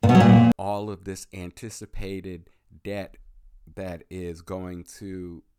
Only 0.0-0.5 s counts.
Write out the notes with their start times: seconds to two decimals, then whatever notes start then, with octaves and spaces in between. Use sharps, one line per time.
0.03 A#2
0.09 B2
0.15 F#3
0.20 A#2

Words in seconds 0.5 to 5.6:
all of this anticipated debt that is going to